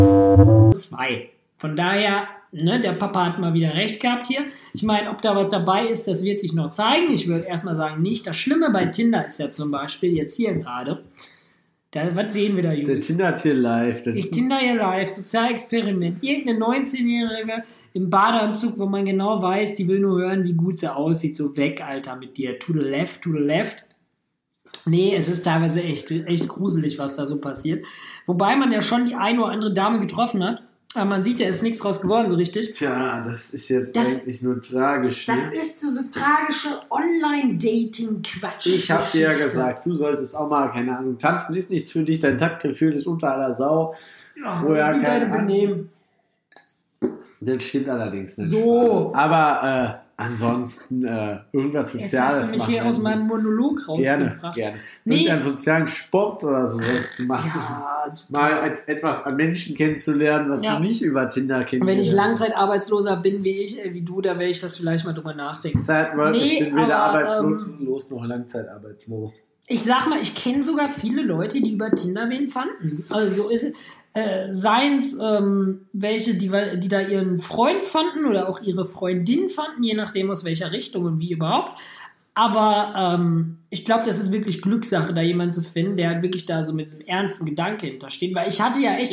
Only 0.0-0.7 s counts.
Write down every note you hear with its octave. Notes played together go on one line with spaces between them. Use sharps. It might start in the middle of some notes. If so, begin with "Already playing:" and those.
Already playing: G2
G2
A2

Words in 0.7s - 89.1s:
zwei. Von daher, ne, der Papa hat mal wieder recht gehabt hier. Ich meine, ob da was dabei ist, das wird sich noch zeigen. Ich würde erstmal sagen, nicht. Das Schlimme bei Tinder ist ja zum Beispiel jetzt hier gerade. Da, was sehen wir da, Der Jungs? Tinder hat hier live. Ich Tinder hier live, Sozialexperiment. Irgendeine 19-Jährige im Badeanzug, wo man genau weiß, die will nur hören, wie gut sie aussieht. So weg, Alter, mit dir. To the left, to the left. Nee, es ist teilweise echt, echt gruselig, was da so passiert. Wobei man ja schon die eine oder andere Dame getroffen hat. Aber man sieht, da ist nichts draus geworden, so richtig. Tja, das ist jetzt Das- eigentlich nur tragisch. Das ne? ist diese tragische Online-Dating-Quatsch. Ich hab dir ja gesagt, du solltest auch mal, keine Ahnung, tanzen ist nichts für dich, dein Taktgefühl ist unter aller Sau. Vorher wie deine Benehmen. Das stimmt allerdings nicht. So. Spaß. Aber äh, ansonsten äh, irgendwas Jetzt Soziales hast du mich machen. hier aus meinem Monolog Gerne, rausgebracht. gerne. Nee. Irgendeinen sozialen Sport oder so sollst du machen. Ja, super. Mal et- etwas an Menschen kennenzulernen, was Ja. du nicht über Tinder kennst. Wenn ich Langzeitarbeitsloser bin wie ich, äh, wie du, da werde ich das vielleicht mal drüber nachdenken. Sad Nee, ich bin weder aber, arbeitslos noch langzeitarbeitslos. Ich sag mal, ich kenne sogar viele Leute, die über Tinder wen fanden. Also so ist es. Äh, Seien es ähm, welche, die, die da ihren Freund fanden oder auch ihre Freundin fanden, je nachdem aus welcher Richtung und wie überhaupt. Aber ähm, ich glaube, das ist wirklich Glückssache, da jemanden zu finden, der halt wirklich da so mit diesem ernsten Gedanke hintersteht. Weil ich hatte ja echt